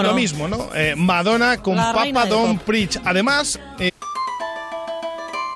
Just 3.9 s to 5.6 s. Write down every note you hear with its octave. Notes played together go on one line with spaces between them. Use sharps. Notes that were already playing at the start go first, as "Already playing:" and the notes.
D6
C6
B5
E4 A5
D5
E4
E4
E4
D5
B5
D5 C6